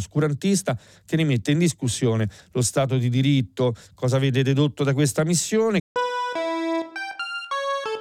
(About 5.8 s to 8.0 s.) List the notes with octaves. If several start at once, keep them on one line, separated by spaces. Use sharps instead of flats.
B4
E4
G5
F6
C#5
A4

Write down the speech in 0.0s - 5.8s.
oscurantista, che ne mette in discussione lo Stato di diritto. Cosa avete dedotto da questa missione?